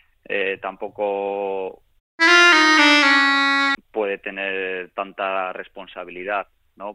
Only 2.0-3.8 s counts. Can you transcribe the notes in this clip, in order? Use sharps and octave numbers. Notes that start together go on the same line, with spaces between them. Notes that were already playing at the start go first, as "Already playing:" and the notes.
E4
F4
D#4
D4
C#4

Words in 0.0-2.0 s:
eh, tampoco